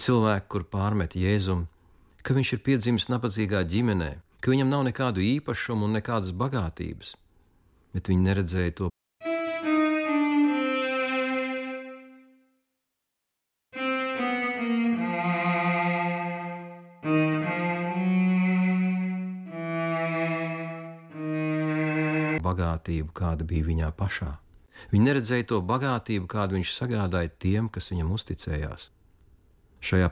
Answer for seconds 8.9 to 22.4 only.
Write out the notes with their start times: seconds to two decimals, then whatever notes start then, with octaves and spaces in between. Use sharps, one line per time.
9.22 E4
9.63 D#4
10.05 D4
10.46 C4
13.75 C4
14.16 B3
14.57 A#3
14.97 F3
17.04 D#3
17.44 F3
17.86 F#3
19.49 E3
21.14 D#3